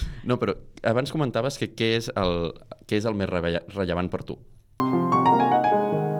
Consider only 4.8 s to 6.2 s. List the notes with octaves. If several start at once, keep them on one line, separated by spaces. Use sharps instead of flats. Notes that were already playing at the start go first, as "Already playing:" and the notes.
Already playing: C3 C6
F3
C3 C#6
A#5
A#3
G#5
D#4 F#5
G#5
G#3
D#3